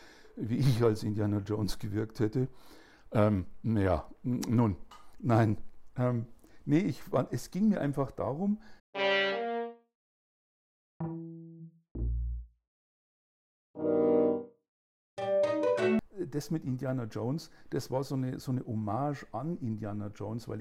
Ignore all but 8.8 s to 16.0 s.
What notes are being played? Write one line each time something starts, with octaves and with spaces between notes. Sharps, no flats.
C#3 G3
A#3
E3
A#1
G2 B2 D#3 B3 D4 A#4
G3
D#4
B4
A3 F#4 E5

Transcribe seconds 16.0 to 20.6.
das mit Indiana Jones, das war so eine, so eine Hommage an Indiana Jones, weil